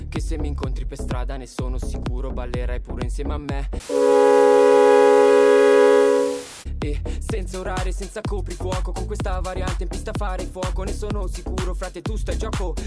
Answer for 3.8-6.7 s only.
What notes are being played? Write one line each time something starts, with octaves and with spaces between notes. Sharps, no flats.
C#4 G#4 B4